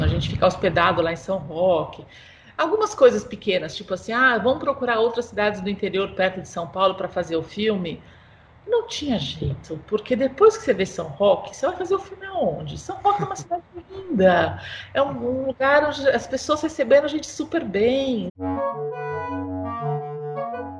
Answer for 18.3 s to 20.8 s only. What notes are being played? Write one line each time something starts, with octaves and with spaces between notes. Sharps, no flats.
F#2
A#3 C#5
D3
D3 B4
F#2
F#2
F#2
A#3
D3
D3
D3
A#3 C#5
F#2 B4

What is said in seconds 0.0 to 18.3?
A gente ficar hospedado lá em São Roque. Algumas coisas pequenas, tipo assim, ah, vamos procurar outras cidades do interior perto de São Paulo para fazer o filme. Não tinha jeito, porque depois que você vê São Roque, você vai fazer o filme aonde? São Roque é uma cidade linda, é um, lugar onde as pessoas receberam a gente super bem.